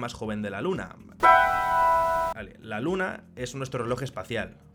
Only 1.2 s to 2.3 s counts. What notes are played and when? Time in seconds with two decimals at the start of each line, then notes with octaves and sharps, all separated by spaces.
1.23 B4 E5 F#5 G5